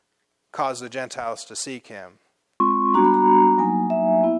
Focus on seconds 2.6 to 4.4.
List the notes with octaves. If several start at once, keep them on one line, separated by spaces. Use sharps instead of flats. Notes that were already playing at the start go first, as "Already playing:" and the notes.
Already playing: G#3 C4 F4 C6 C#6
G3 B3 D4 F#4 A#5
B5
A#5
F#3 A#3 D#4 G#5
E5
B3 E4